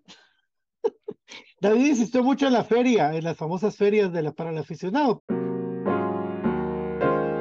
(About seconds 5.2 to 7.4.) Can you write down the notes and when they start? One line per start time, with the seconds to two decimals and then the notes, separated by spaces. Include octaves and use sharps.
5.29 C3 F#3 A#3
5.86 G#2 F#3 C#4 F4 G#4
6.44 D#2 D#3 F#3
7.01 D#3 G#3 C#4 F4 C5